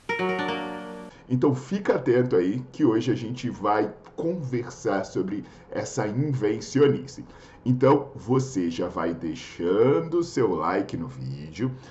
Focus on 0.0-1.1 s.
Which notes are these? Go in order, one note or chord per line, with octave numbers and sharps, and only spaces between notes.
A#4
F#3
A#4
D4
A#3